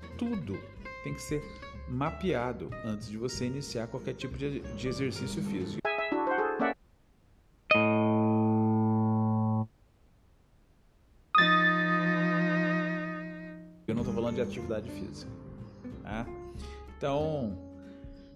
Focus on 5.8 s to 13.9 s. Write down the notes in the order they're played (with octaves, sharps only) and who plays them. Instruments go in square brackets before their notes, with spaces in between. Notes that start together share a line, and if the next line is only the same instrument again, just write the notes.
[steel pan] G#4 E5 G#5
E5
D4 E4 F#4
C5 F#5
G#4 A4
A#3 C#4 D5 E5 F#5
[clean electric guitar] A2 D#5
[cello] F3 D#4 [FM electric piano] D#6 A6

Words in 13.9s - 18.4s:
Eu não estou falando de atividade física. Tá? Então,